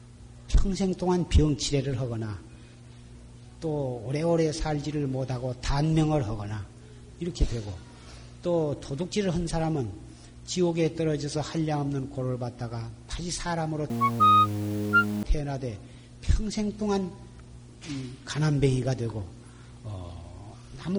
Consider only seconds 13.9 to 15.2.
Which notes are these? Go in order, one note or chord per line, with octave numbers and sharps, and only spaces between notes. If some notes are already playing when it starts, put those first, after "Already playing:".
Already playing: A#2
C#6
G#2 D#6
F6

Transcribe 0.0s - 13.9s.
평생 동안 병치레를 하거나 또 오래오래 살지를 못하고 단명을 하거나 이렇게 되고 또 도둑질을 한 사람은 지옥에 떨어져서 한량없는 고를 받다가 다시 사람으로